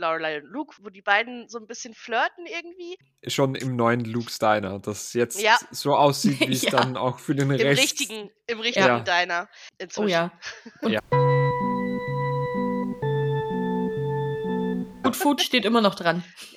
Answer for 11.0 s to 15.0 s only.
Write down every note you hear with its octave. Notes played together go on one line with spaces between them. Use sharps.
C#3 B4 B5
G3 B3
C#3
G3 B3
C#3 A4 A5
F#3 B3
C#3
F#3 B3